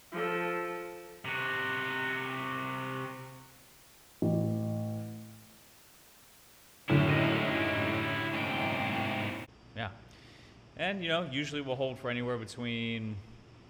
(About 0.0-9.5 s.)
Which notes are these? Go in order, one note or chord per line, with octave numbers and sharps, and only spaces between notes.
F3 A4
C3 F#4
A1
F#2 A2 D3 E4 G4
G#2 D#5
B1 G#2 C3 G5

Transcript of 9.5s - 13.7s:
Yeah. And, you know, usually we'll hold for anywhere between